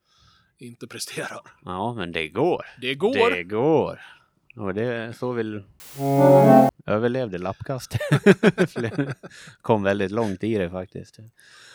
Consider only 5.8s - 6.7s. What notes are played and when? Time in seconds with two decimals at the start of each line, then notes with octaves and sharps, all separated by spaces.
5.96 C#3
6.18 F#3 D4
6.33 C#4
6.39 A3
6.47 C4